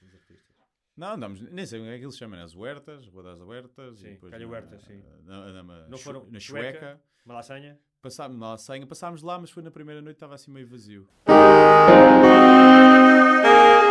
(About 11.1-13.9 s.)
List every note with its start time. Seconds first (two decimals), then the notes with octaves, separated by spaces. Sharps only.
11.29 D#3 G#3 D#4 G4
11.88 F3 C4 D#4
12.23 C4 D#4 F#4
13.44 A#3 G#4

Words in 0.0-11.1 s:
Nos artistas. Não, andamos, nem sei como é que eles chamam, né? as Huertas, Rua das Huertas. Sim, e depois Calha na- Huerta, sim. Na, na, na, Não foram na Chueca? Chueca. Malasanha? Passámos na passámos lá, mas foi na primeira noite, estava assim meio vazio.